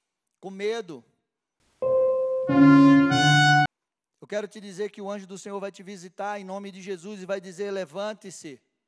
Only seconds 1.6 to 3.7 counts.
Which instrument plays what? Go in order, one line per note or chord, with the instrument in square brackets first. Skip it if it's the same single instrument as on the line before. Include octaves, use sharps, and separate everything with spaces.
[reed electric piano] C5
[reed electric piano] D3 C#4 [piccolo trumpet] F4
[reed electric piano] D3 [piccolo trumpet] F#5